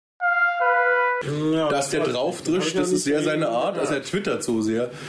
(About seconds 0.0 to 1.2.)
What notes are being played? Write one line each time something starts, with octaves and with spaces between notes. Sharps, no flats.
F5
B4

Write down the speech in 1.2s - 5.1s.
ja, dass der drauf drischt. Das ist sehr seine Art. Also er twittert so sehr.